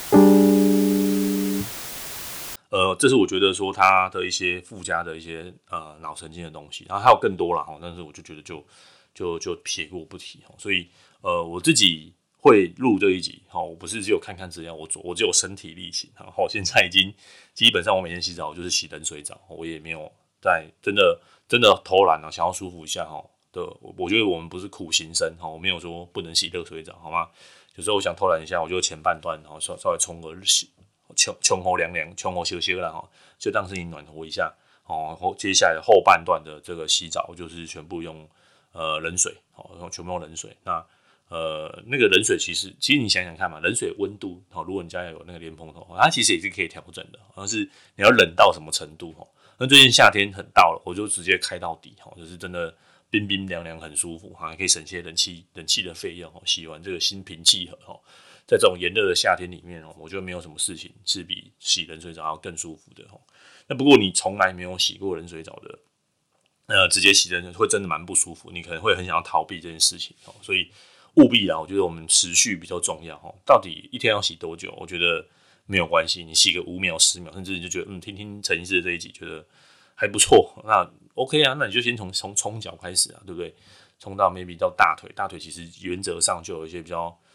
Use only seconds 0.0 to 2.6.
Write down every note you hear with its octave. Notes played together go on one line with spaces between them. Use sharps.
G3 D4 G#4